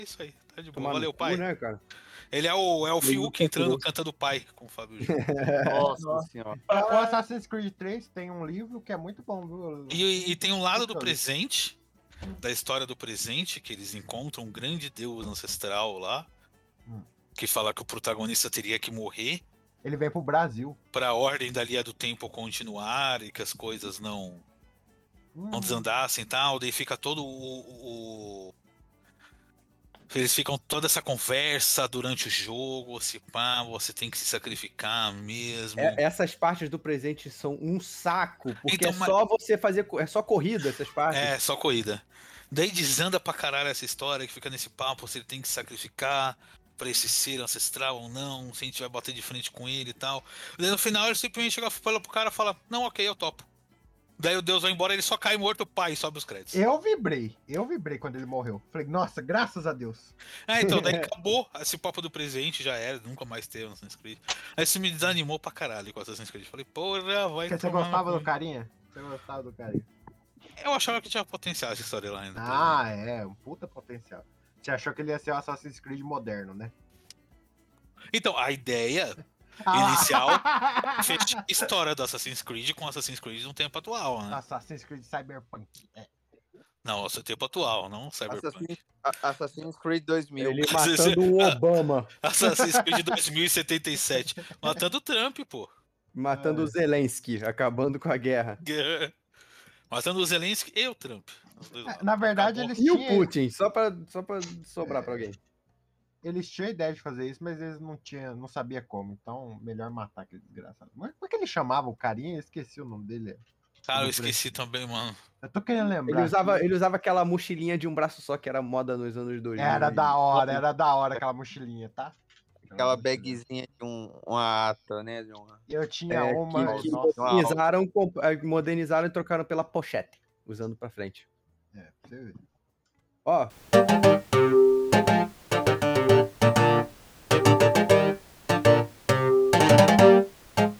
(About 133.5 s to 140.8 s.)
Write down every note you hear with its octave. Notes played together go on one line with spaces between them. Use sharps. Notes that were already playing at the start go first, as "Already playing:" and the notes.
G3 A#3
F3 G#3
D#3 G3
C3
F3 G#3
F3 G#3
D3 F3
C3 D#3
D3
C3
A#2 D3
A#2 D3
A#2 D3
C3 D#3
A#2 D3
A#2 D3
F3 G#3
D#3 G3
D3 F3
A#2 D3
C3
F3
D#3
A#2 D3
D#3 G3
F3 G#3
G3 A#3
F3 G#3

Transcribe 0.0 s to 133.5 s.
é isso aí. Tá de boa. Valeu, cu, pai. né, cara? Ele é o, é o Fiuk entrando cantando pai, com o Fábio Júnior. Nossa senhora. O Assassin's Creed 3 tem um livro que é muito bom, viu? E, e tem um lado do Então, presente, da história do presente, que eles encontram um grande deus ancestral lá, Hum. que fala que o protagonista teria que morrer Ele vem pro Brasil. para a ordem da linha do tempo continuar e que as coisas não, Hum. não desandassem e tal. Daí fica todo o, o- Eles ficam toda essa conversa durante o jogo, se pá, você tem que se sacrificar mesmo. É- essas partes do presente são um saco, porque Então, é mas- só você fazer. É só corrida essas partes. É, só corrida. Daí desanda pra caralho essa história que fica nesse papo se ele tem que se sacrificar pra esse ser ancestral ou não, se a gente vai bater de frente com ele e tal. Daí no final ele simplesmente chega pro cara e fala: Não, ok, eu topo. Daí o Deus vai embora, ele só cai morto, pai, sobe os créditos. Eu vibrei. Eu vibrei quando ele morreu. Falei, nossa, graças a Deus. É, então, daí acabou esse papo do presente, já era, nunca mais teve um Assassin's Creed. Aí isso me desanimou pra caralho com o Assassin's Creed. Falei, porra, vai Porque você gostava no do carinha? Você gostava do carinha? Eu achava que tinha potencial essa história lá ainda. Ah, é. Um puta potencial. Você achou que ele ia ser o Assassin's Creed moderno, né? Então, a ideia inicial fechar a história do Assassin's Creed com Assassin's Creed no tempo atual, né? Assassin's Creed Cyberpunk. É. Não, o tempo atual, não Cyberpunk. Assassin's, Assassin's Creed 2000. Ele matando o Obama, Assassin's Creed 2077. Matando o Trump, pô. matando o Zelensky, acabando com a guerra. Matando o Zelensky e o Trump. Os dois lá. Na verdade, Acabou. eles E o Putin, só pra, só pra sobrar pra alguém. eles tinham a ideia de fazer isso, mas eles não tinham, não sabia como. Então, melhor matar aquele desgraçado. Mas como é que ele chamava o carinha? Eu esqueci o nome dele. Cara, eu esqueci também, mano. Eu tô querendo lembrar. Ele usava, ele usava aquela mochilinha de um braço só, que era moda nos anos 2000. Era da hora, era da hora aquela mochilinha, tá? Aquela bagzinha de um, uma ata, né? De uma... Eu tinha É, uma. que, que nossa, modernizaram, eh, modernizaram e trocaram pela pochete, usando pra frente. É, pra você ver. Ó,